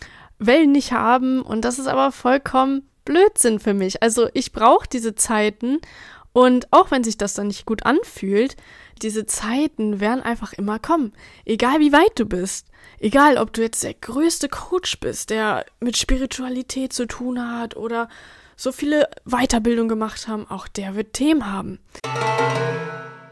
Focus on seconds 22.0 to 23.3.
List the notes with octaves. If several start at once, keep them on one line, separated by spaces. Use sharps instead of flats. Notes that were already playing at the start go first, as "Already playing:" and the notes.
C3 A4
A#4
A3
A4
C3 A#4
A#4
E3